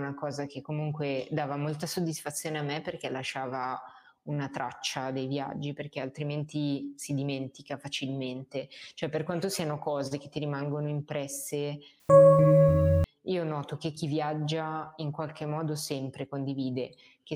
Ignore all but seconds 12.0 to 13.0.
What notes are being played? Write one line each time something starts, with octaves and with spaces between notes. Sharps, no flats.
D#3 C#5
D#3
F2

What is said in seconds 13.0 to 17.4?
io noto che chi viaggia in qualche modo sempre condivide, che